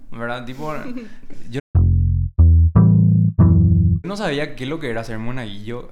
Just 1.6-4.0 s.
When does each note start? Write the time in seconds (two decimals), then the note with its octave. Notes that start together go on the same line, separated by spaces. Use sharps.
1.75 F1
2.39 E2
2.76 A2 E3 G3
3.39 D#1 F#2 E3